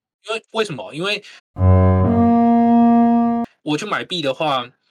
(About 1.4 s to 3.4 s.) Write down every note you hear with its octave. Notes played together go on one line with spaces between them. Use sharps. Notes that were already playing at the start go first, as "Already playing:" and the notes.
F#2
A#3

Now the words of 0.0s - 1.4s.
因为为什么？因为